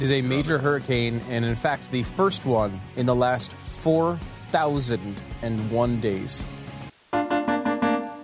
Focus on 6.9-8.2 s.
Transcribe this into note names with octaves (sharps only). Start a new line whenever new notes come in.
D4 F4
D4 F4
A#3 D4
A#3 D4
A#3 D4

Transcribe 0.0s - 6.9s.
is a major hurricane, and in fact, the first one in the last 4,001 days.